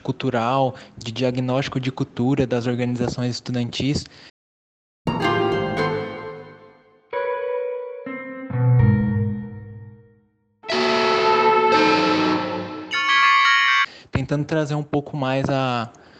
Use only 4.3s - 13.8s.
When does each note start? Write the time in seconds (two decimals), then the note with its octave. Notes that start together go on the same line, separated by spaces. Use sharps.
5.07 A2 E3 A#3 A#5
5.20 F4 G4 G#4
5.52 G#1 C5
5.77 B3 A4 C5
7.13 A#4 B4 C#5
8.06 C4
8.50 G#2 B2
8.79 G#2 A#4
10.70 A#3 F#4 A4 E5
11.72 F#3 D#4 C5
12.91 C#6 F6 A6 C#7 F7 F#7
13.08 C#6 D6 G#6 B6 D7 G7
13.22 C#6 D6 A6 C7 F7
13.45 F6 G#6 A#6 F#7
13.68 G6 C#7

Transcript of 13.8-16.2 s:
tentando trazer um pouco mais a